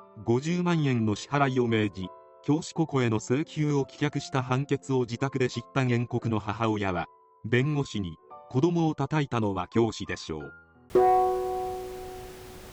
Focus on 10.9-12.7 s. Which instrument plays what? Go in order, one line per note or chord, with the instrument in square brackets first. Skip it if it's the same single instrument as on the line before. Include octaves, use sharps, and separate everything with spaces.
[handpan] F#4 B4